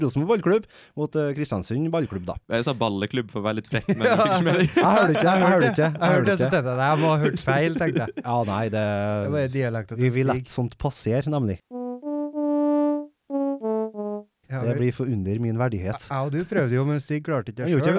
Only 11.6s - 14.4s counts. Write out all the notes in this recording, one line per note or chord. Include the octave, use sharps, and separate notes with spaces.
B3
D4
D4
C#4
A3
G#3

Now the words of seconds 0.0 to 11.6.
Rosenborg ballklubb mot eh, Kristiansund ballklubb, da. Jeg sa balleklubb for å være litt frekk, men jeg fikk ikke med deg. Jeg hørte ikke, jeg hørte ikke. Jeg hørte det, så tenkte jeg jeg må ha hørt feil, tenkte jeg. Ja, nei, det Det var dialekten Vi vil lett sånt passere, nemlig.